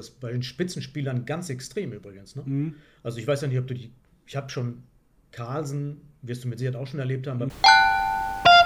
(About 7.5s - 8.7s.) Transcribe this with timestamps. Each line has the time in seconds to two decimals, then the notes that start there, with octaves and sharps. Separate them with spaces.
7.64 G5 A5 F#6
8.46 F5